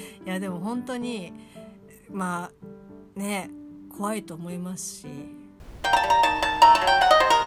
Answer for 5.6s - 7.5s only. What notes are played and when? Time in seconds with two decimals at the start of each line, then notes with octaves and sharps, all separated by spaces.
5.84 A#3 G5
5.93 A#5
5.97 A5
6.04 G3
6.10 A#5
6.23 D#3 A5
6.42 D#3 A5
6.62 A3 A#5
6.75 A5
6.81 F#3
6.87 G5
7.01 C3 F#5
7.11 D#5
7.20 C3 C5
7.30 A#4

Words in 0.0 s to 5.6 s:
いやでも本当にまあね怖いと思いますし